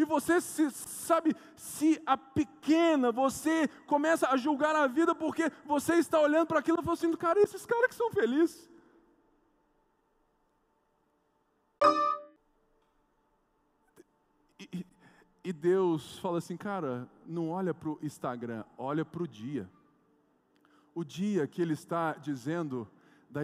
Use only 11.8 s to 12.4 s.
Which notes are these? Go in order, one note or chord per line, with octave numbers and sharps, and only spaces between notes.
D5 D6 D#6